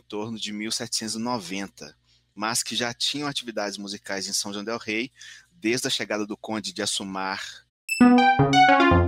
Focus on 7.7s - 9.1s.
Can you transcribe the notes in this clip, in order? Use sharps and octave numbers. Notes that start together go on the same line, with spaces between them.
E7
B3
G5
C#3
F#5
C#4
F4
F2